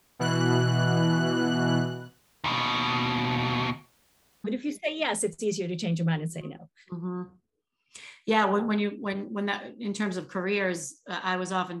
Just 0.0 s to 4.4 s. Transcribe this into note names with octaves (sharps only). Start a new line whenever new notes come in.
B2 E3 F#6
D#2 B2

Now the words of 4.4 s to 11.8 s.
But if you say yes, it's easier to change your mind and say no. Mm-hmm. Yeah, when, when you when when that in terms of careers, uh, I was often